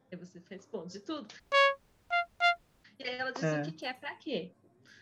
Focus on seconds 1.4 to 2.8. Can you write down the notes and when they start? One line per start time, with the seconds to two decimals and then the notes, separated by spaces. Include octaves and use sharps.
1.52 C#5
2.11 F5
2.41 F5